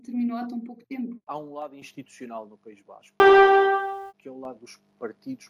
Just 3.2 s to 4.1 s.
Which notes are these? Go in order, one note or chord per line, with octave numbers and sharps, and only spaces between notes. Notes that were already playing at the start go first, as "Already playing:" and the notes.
Already playing: G4